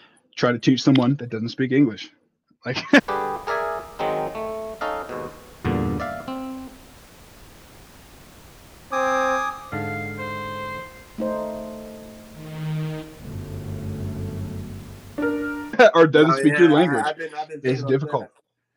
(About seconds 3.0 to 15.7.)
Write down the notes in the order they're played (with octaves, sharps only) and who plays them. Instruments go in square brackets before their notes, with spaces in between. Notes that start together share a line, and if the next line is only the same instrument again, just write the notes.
[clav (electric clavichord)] D3 G3 G4 G#4 B4
G#4 A#4 D5 E5 G#5
D#3 F#3 G#3 C4 D#4
A3
C#4 D#4 A4 D#5 F5
D#2 G#2 B2
E2 G2 A#2 D3
D5 E5 F5
C4
[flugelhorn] C4 [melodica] G#5 D6 D#6
[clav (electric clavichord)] G#2 D3 A5 [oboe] F5
[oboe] C5
[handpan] A3 D#4 C5
[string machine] D#3
[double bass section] G1 F#2 A3
[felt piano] D4 A#4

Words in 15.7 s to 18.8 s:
or doesn't oh, speak yeah. your language. I've been, I've been it's difficult